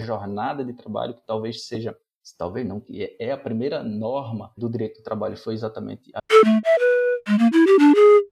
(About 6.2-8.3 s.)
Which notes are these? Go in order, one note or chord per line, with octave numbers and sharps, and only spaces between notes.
A4
A3
E5
B4
G#3
A#3
E4
G4
D4
G#4